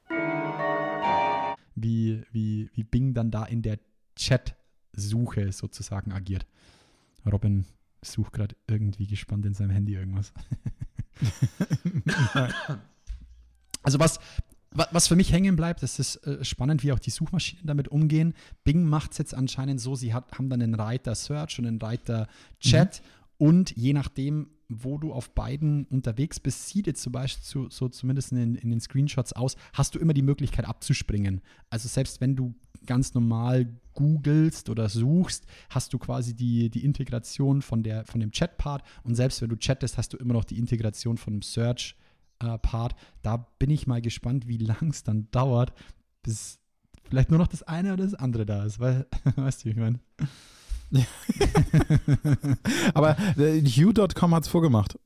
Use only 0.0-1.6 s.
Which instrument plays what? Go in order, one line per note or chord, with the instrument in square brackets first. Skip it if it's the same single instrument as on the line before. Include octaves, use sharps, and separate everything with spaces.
[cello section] D3 [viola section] D#3 G#3 F#5 [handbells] E4 [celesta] E5 C#7
[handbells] D5 [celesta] E5 C#6 A#6
[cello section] F2 C#3 D5 [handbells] G5 A#5